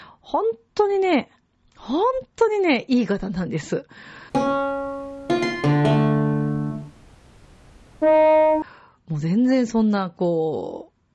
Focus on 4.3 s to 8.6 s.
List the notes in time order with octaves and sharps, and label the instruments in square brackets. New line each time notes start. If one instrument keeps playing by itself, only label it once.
[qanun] C#4
F4
C6
D3
A3
[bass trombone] D#4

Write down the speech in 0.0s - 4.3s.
本当にね、本当にね、いい方なんです。